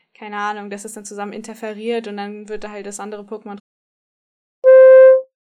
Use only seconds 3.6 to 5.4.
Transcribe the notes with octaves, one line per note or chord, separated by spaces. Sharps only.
C5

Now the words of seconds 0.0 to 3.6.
keine Ahnung, dass es dann zusammen interferiert und dann wird da halt das andere Pokémon